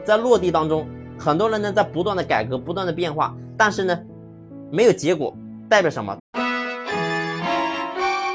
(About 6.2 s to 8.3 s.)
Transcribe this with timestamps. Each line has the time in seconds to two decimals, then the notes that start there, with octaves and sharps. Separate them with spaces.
6.35 B3 E5
6.87 E3 G#4 A6
7.43 C#4 E4 F4 A#5
7.96 F#4 G5 C#6 D6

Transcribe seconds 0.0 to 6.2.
在落地当中，很多人呢在不断的改革、不断的变化，但是呢，没有结果，代表什么？